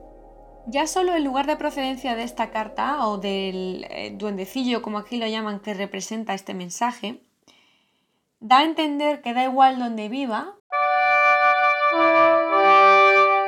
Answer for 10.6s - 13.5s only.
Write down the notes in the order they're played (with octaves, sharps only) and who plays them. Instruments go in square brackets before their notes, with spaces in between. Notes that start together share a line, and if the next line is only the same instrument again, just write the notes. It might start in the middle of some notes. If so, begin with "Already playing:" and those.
[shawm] D5 [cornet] F#5
[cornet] E4
[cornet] G4 [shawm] D5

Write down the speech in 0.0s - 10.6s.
Ya solo el lugar de procedencia de esta carta, o del eh, duendecillo como aquí lo llaman que representa este mensaje, da a entender que da igual donde viva,